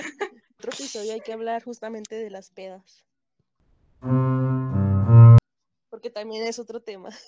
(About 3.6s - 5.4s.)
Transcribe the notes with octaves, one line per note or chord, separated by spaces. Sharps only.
C3
G2
A#2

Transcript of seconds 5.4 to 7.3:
Porque también es otro tema.